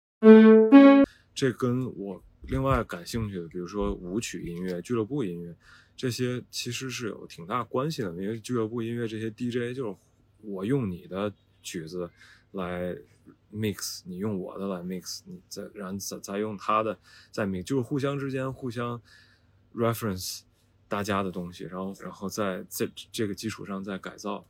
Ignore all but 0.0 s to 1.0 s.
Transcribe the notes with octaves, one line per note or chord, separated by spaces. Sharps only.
A3
C#4